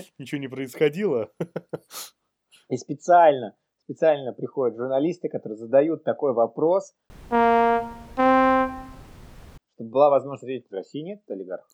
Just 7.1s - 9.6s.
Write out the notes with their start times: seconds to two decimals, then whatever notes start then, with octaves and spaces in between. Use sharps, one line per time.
7.32 A#3
8.18 C4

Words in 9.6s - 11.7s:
чтобы была возможность ответить, в России нет олигархов.